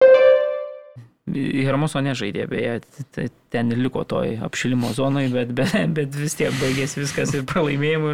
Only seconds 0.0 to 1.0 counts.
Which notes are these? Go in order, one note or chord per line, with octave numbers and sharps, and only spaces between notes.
C5
D5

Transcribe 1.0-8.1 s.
Hermoso nežaidė, beje, tai ten liko toj apšilimo zonai, bet, bet, bet vis tiek baigėsi viskas ir pralaimėjimu